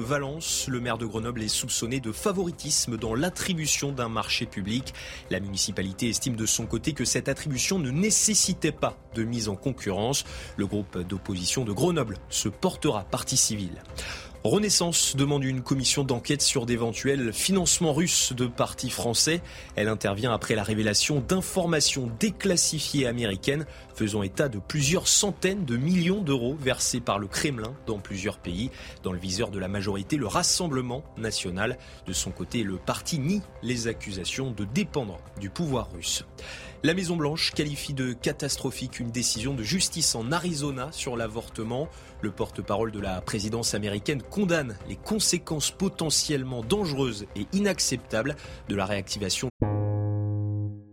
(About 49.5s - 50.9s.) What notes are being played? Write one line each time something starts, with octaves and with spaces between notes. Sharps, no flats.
G#2